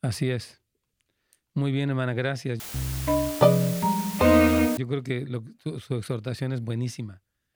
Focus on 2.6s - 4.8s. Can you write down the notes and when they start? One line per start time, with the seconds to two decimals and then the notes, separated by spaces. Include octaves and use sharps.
2.74 C2
3.07 D4 D#5 B5
3.41 C3 F3 G#4 B4 D5 D#5
3.82 G3 G#3 A#5
4.21 E2 A#3 B3 D#4 C5 D#5 C6